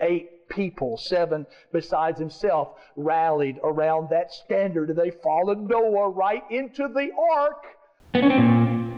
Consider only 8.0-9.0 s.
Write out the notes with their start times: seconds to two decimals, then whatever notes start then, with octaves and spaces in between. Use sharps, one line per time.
8.15 B3
8.22 C#4
8.30 C4
8.38 A#2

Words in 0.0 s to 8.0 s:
eight people, seven besides himself, rallied around that standard and they followed Noah right into the ark